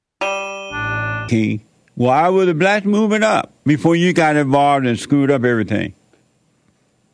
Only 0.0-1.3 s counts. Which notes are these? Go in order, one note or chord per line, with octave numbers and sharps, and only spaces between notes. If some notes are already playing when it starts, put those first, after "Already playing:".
G3 D#7 E7 G7
A1 D4